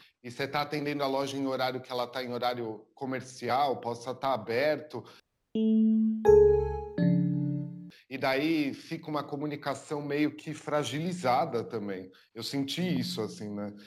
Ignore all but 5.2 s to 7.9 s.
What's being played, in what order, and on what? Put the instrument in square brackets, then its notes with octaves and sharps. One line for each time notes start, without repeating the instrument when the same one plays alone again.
[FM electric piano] A3
[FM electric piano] C#2 A4 G#5 [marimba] G#4
[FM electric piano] C#3 D4 [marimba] F3